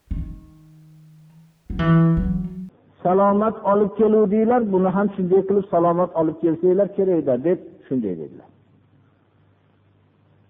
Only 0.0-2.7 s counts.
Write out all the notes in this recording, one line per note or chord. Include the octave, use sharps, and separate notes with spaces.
D#3
F#3
E3
F#3